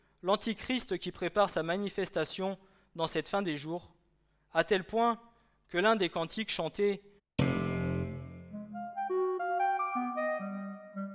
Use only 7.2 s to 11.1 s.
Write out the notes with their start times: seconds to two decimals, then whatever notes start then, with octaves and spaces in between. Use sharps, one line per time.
7.39 F1 C3
8.52 G#3
8.74 F5
8.96 G5
9.10 F#4
9.39 F5
9.60 G5
9.79 D6
9.95 B3
10.17 D#5
10.39 G3
10.95 G3